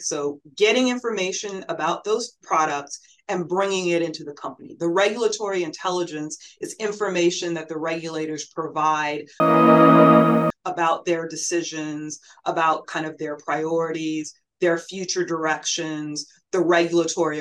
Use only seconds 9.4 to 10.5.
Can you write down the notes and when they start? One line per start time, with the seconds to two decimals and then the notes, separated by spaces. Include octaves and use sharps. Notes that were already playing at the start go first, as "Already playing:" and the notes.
Already playing: E3 A#3 C#4 D#5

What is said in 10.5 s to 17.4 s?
about their decisions, about kind of their priorities, their future directions, the regulatory